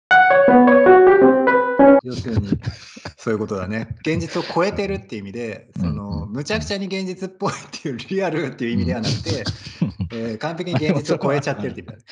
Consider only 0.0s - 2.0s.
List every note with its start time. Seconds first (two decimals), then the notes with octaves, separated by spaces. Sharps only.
0.11 F#5
0.30 C#5
0.48 B3
0.67 C#5
0.86 F#4
1.07 G4
1.22 C4
1.47 B4
1.79 C#4